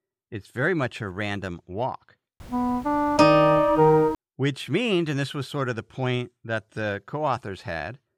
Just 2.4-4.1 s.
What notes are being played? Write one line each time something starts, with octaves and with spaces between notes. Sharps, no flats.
B3
D4
D#3 D#4 D5
D#3 A#4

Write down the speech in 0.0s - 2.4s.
It's very much a random walk,